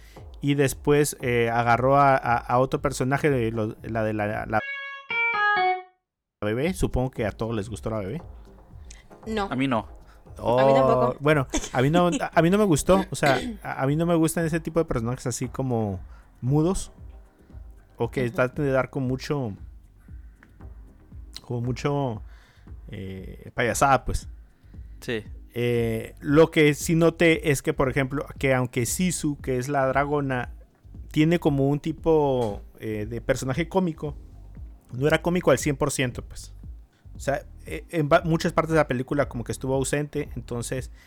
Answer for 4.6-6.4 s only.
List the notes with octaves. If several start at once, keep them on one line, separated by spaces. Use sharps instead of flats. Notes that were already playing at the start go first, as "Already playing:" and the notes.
Already playing: C#5
A#4
G#4
F#4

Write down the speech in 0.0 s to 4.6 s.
Y después eh, agarró a, a- a otro personaje, de lo- la de la, la